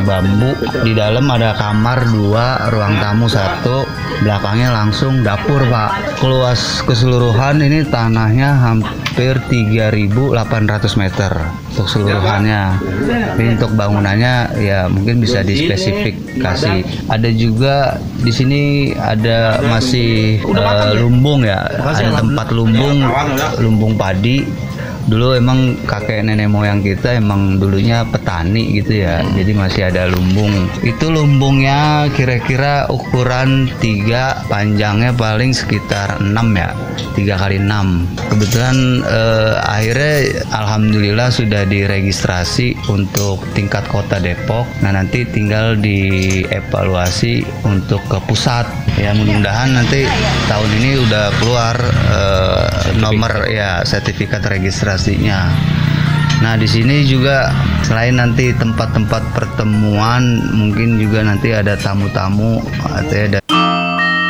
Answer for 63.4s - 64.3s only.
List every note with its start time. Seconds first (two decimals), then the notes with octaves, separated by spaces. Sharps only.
63.49 F2 D#4 D6 E6 G7
63.98 D6 A#6